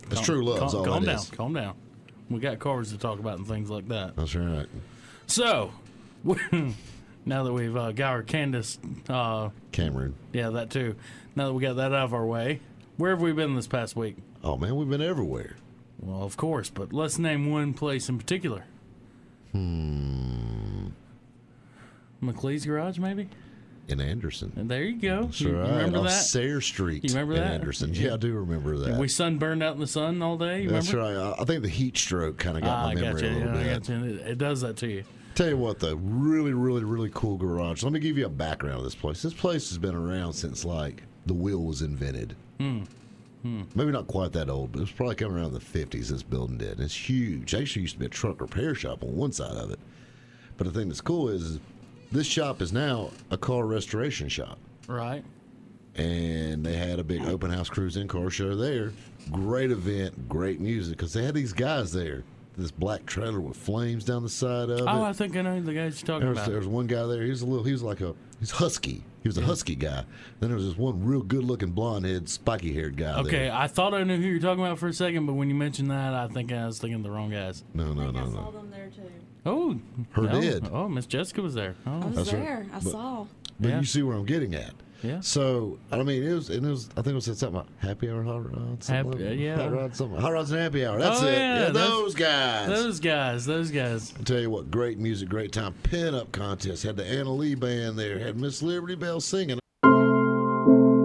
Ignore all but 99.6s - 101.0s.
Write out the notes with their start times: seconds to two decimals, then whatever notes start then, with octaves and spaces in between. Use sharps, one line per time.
99.83 C3 A3 C4 C6 F6
100.66 C3 A3 C4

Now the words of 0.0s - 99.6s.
It's Calm- true love. Calm, all calm down. is. Calm down. We got cars to talk about and things like that. That's right. So, now that we've uh, got our Candace, uh, Cameron. yeah, that too. Now that we got that out of our way, where have we been this past week? Oh, man, we've been everywhere. Well, of course, but let's name one place in particular. Hmm. McLee's Garage, maybe? In Anderson. And there you go. That's you, you right. remember on that? Sayre Street. You remember in that? Anderson. Yeah, I do remember that. We sunburned out in the sun all day. You That's remember? right. I I think the heat stroke kind of got Ah, my memory got you. a little Yeah, bit. got you. It, it does that to you. Tell you what, though, really, really, really cool garage. Let me give you a background of this place. This place has been around since like the wheel was invented. Hmm. Maybe not quite that old, but it was probably coming around the fifties. This building did. And it's huge. Actually, used to be a truck repair shop on one side of it. But the thing that's cool is, is this shop is now a car restoration shop. Right. and they had a big open house cruise in car show there. Great event, great music because they had these guys there. This black trailer with flames down the side of oh, it. Oh. I think I know the guys you're talking There was, about. there was one guy there. He was a little. He was like a. He's husky. He was a husky guy. Then there was this one real good looking blonde head, spiky haired guy. Okay, There. I thought I knew who you're talking about for a second, but when you mentioned that, I think I was thinking the wrong guys. No, no, I think no, I saw no. them there too. Oh, Her no. did. Oh, Miss Jessica was there. Oh. I Oh, was That's right. there. I But- saw. But Yeah. you see where I'm getting at. yeah. So I mean, it was. And it was. I think it was something about happy hour, hot rods. Happy- like- yeah. hot rods, something. Hot rods and happy hour. That's Oh, it. yeah, Yeah, those- those guys. Those guys, those guys. I tell you what, great music, great time. Pin up contest had the Anna Lee band there, had Miss Liberty Bell singing.